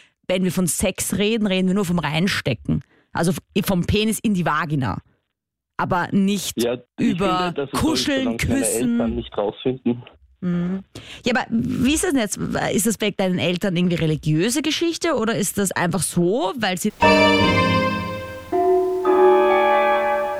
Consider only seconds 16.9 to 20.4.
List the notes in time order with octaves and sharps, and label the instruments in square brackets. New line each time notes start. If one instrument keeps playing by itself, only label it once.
[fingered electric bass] G2 [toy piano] A#4 D#5 A#5 [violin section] D5 D7
[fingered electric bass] F2 G#2 [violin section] C5
[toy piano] E4 F#4 F5
[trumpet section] A3 D5 G#5 [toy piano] E4 F#4 D#6
[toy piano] G5
A#5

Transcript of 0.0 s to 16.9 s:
wenn wir von Sex reden, reden wir nur vom Reinstecken. Also vom Penis in die Vagina. Aber nicht ja, über finde, Kuscheln, Küssen. Eltern nicht rausfinden. Mhm. Ja, aber wie ist das jetzt? Ist das bei deinen Eltern irgendwie religiöse Geschichte oder ist das einfach so, weil sie